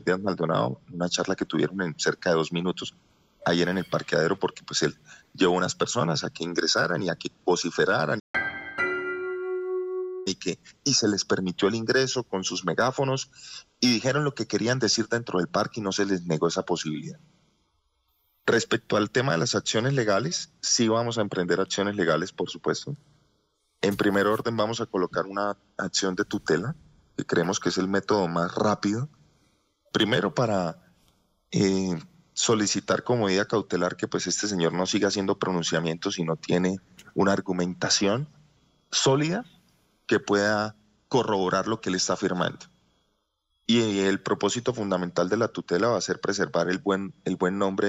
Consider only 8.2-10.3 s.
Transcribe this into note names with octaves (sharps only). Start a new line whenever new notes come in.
G6 B6 C7
F#4 F6 B6 D7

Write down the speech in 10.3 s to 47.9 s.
y que y se les permitió el ingreso con sus megáfonos y dijeron lo que querían decir dentro del parque y no se les negó esa posibilidad. Respecto al tema de las acciones legales, sí vamos a emprender acciones legales, por supuesto. En primer orden vamos a colocar una acción de tutela, que creemos que es el método más rápido. Primero para eh, solicitar como medida cautelar que pues este señor no siga haciendo pronunciamientos y no tiene una argumentación sólida que pueda corroborar lo que él está afirmando. Y el propósito fundamental de la tutela va a ser preservar el buen, el buen nombre